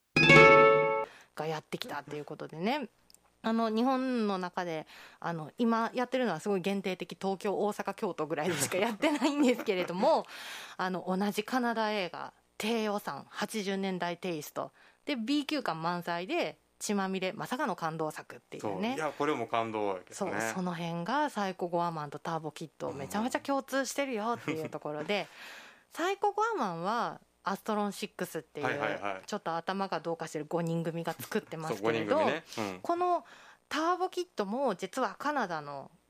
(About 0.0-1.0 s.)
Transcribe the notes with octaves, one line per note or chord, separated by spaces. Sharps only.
G#5
A5
C#5
A4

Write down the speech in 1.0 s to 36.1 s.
がやってきたっていうことでね、あの日本の中であの今やってるのはすごい限定的東京大阪京都ぐらいでしかやってないんですけれども あの同じカナダ映画低予算80年代テイスト。で B 級感満載で血まみれまさかの感動作っていうね。いやこれも感動やけど、ね、そうその辺がサイコ・ゴアマンとターボキットめちゃめちゃ共通してるよっていうところで、サイコ・ゴアマンはアストロン6っていう、ちょっと頭がどうかしてる5人組が作ってますけれど、ね。うん、このターボキットも実はカナダの